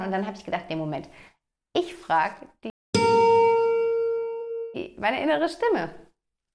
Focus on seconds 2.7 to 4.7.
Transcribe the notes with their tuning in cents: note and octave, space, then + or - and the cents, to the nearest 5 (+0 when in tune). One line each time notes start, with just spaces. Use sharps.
A#4 -25